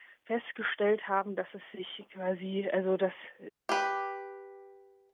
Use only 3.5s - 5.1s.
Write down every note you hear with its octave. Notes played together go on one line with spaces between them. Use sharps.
G4 B4